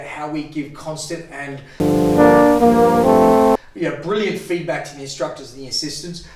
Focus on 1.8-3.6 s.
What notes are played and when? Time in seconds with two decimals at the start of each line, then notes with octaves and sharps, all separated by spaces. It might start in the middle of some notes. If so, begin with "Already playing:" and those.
Already playing: G2 D3 F3
2.17 A#3 D4
2.60 G2 F3 A#3
3.04 A3 C4